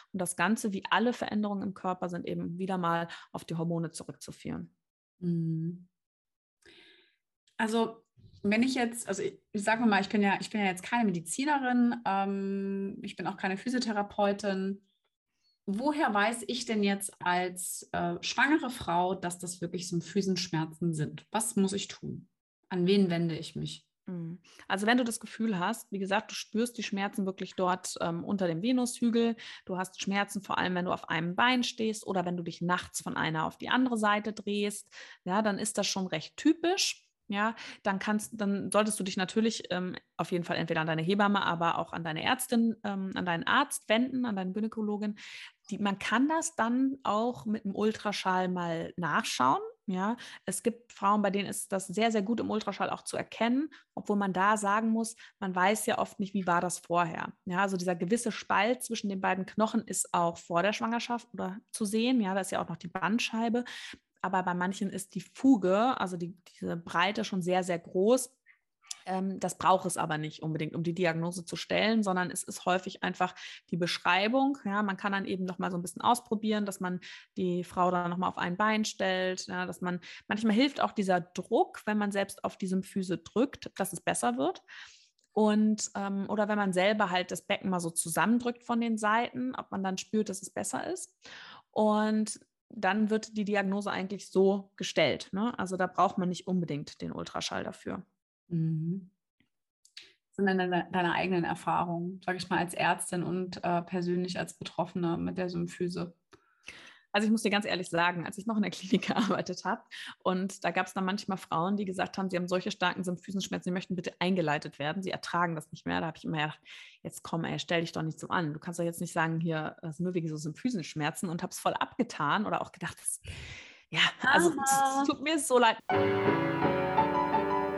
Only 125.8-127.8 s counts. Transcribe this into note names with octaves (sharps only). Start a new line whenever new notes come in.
A1 G2 D3 G3 F#5
C#2 C#3 E3
E2 C#3 F#3
E2 D3 F#3 A5
B5
E2 D3 G3 A5
B5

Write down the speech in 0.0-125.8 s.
Und das Ganze, wie alle Veränderungen im Körper, sind eben wieder mal auf die Hormone zurückzuführen. Mhm. Also, wenn ich jetzt, also ich, ich mal, ich bin ja, ich bin ja jetzt keine Medizinerin, ähm, ich bin auch keine Physiotherapeutin woher weiß ich denn jetzt als äh, schwangere Frau, dass das wirklich so Symphysenschmerzen sind? Was muss ich tun? An wen wende ich mich? Mhm. Also wenn du das Gefühl hast, wie gesagt, du spürst die Schmerzen wirklich dort ähm, unter dem Venushügel, du hast Schmerzen vor allem, wenn du auf einem Bein stehst oder wenn du dich nachts von einer auf die andere Seite drehst, ja, dann ist das schon recht typisch ja, dann kannst, dann solltest du dich natürlich ähm, auf jeden Fall entweder an deine Hebamme, aber auch an deine Ärztin, ähm, an deinen Arzt wenden, an deine Gynäkologin. Die, man kann das dann auch mit einem Ultraschall mal nachschauen. Ja, es gibt Frauen, bei denen ist das sehr, sehr gut im Ultraschall auch zu erkennen, obwohl man da sagen muss, man weiß ja oft nicht, wie war das vorher. Ja, also dieser gewisse Spalt zwischen den beiden Knochen ist auch vor der Schwangerschaft oder zu sehen. Ja, da ist ja auch noch die Bandscheibe. Aber bei manchen ist die Fuge, also die, diese Breite schon sehr, sehr groß. Ähm, das braucht es aber nicht unbedingt, um die Diagnose zu stellen, sondern es ist häufig einfach die Beschreibung. Ja, man kann dann eben noch mal so ein bisschen ausprobieren, dass man die Frau dann noch mal auf ein Bein stellt, ja, dass man manchmal hilft auch dieser Druck, wenn man selbst auf diesem Füße drückt, dass es besser wird. Und ähm, oder wenn man selber halt das Becken mal so zusammendrückt von den Seiten, ob man dann spürt, dass es besser ist. Und dann wird die Diagnose eigentlich so gestellt. Ne? Also da braucht man nicht unbedingt den Ultraschall dafür. Mhm. Denn deine, deine, eigenen Erfahrungen, sage ich mal, als Ärztin und äh, persönlich als Betroffene mit der Symphyse? Also ich muss dir ganz ehrlich sagen, als ich noch in der Klinik gearbeitet habe und da gab es dann manchmal Frauen, die gesagt haben, sie haben solche starken Symphysenschmerzen, sie möchten bitte eingeleitet werden, sie ertragen das nicht mehr. Da habe ich immer gedacht, jetzt komm, ey, stell dich doch nicht so an. Du kannst doch jetzt nicht sagen, hier, das sind nur wegen so Symphysenschmerzen und habe es voll abgetan oder auch gedacht, das ja, also es tut mir so leid.